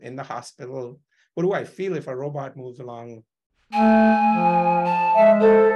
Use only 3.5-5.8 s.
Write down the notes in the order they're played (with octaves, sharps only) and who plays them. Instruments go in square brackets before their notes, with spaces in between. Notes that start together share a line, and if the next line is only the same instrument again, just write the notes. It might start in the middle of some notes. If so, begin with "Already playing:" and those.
[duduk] A3 [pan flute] G#5
[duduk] F3
[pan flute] A5
[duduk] G#3 [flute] E5
[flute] A4 [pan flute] C5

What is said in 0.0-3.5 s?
in the hospital what do I feel if a robot moves along